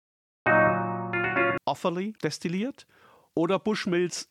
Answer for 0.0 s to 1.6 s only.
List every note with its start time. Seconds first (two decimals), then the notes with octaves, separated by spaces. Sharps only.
0.46 A#2 F#3 D#4 F#4
1.13 F4
1.24 F#4
1.36 C#4 F4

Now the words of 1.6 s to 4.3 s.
Offaly destilliert. Oder Bushmills